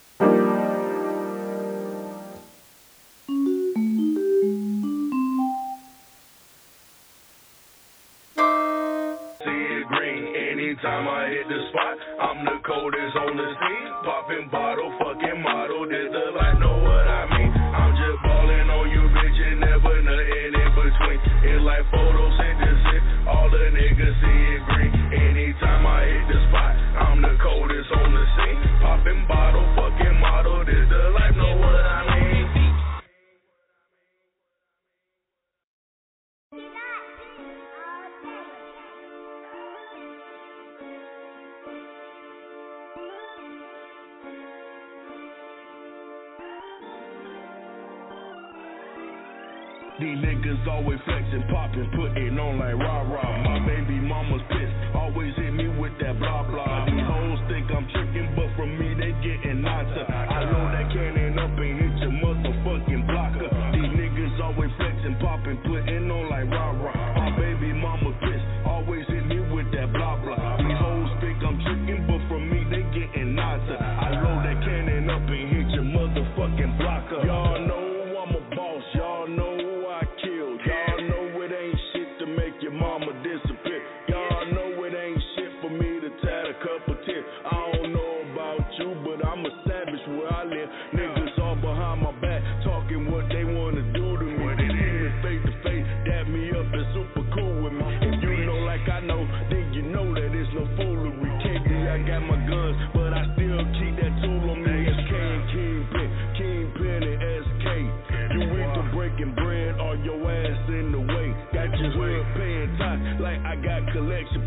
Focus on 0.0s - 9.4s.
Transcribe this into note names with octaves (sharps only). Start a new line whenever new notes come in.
F3 G3 A#3 D4 D#4
C#4
F#4
A3
D#4
G4
G#3
D4
C4
G5
D#4 C5 E5 D6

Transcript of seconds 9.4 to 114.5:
see it green. Anytime I hit the spot, I'm the coldest on the scene. Popping bottle, fucking model, did the These niggas always flexing, popping, putting on like rah rah. My baby mama's pissed, always hit me with that blah blah. These hoes think I'm tricking, but from me they getting nonsense. I load that cannon up and hit your motherfucking blocker. These niggas always flexing, popping, putting collection